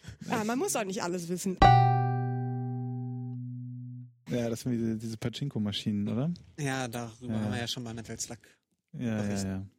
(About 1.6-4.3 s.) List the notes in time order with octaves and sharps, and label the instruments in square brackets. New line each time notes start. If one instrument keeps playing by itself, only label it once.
[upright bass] B2 [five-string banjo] G4 F#5